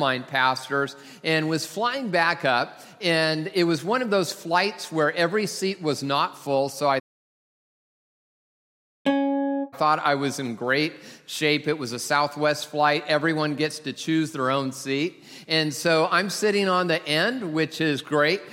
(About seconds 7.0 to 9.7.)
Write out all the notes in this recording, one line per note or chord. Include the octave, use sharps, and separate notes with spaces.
C#4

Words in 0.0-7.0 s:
mine pastors, and was flying back up. And it was one of those flights where every seat was not full, so I